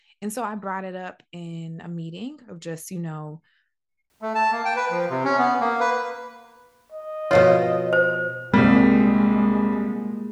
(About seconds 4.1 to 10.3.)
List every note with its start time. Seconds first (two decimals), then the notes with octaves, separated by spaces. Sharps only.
4.22 A3
4.35 A5
4.52 A#3
4.65 G5
4.76 B4
4.90 F3
5.10 C3
5.24 C#4
5.38 B3
5.61 A#3
5.80 B4
6.92 D#5
7.31 B2 F3 F4 C#5
7.93 C5
8.54 C2 G3 G#3 A#3